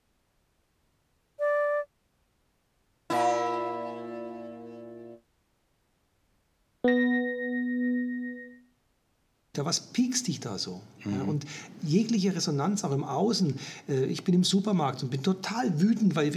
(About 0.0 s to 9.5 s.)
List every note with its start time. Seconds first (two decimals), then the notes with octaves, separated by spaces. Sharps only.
1.39 D5
3.10 A#2 E4
6.84 B3 A#6